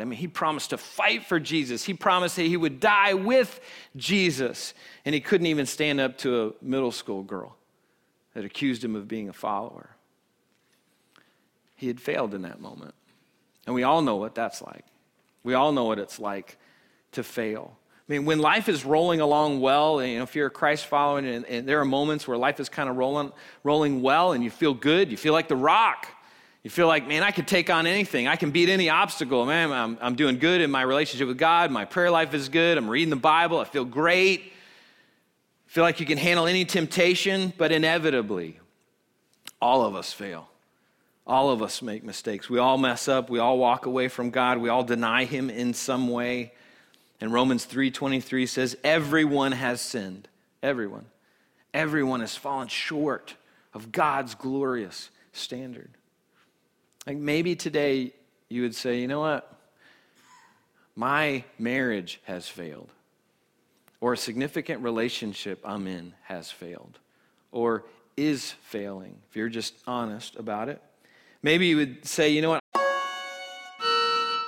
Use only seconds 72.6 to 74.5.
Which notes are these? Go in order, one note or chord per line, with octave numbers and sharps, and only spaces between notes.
C#5 F#5
A#4 E6 F#6